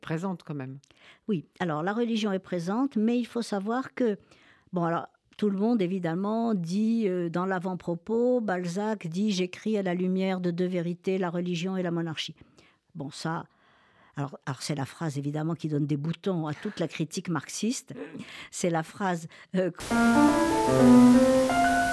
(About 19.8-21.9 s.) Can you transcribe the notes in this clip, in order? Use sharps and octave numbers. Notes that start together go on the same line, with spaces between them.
A#3
D4
E4
A4
C3
B3
C4
F5
F#6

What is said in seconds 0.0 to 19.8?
présente quand même. Oui, alors la religion est présente, mais il faut savoir que, bon, alors, tout le monde, évidemment, dit euh, dans l'avant-propos, Balzac dit J'écris à la lumière de deux vérités, la religion et la monarchie. Bon, ça, alors, c'est la phrase évidemment qui donne des boutons à toute la critique marxiste. C'est la phrase euh,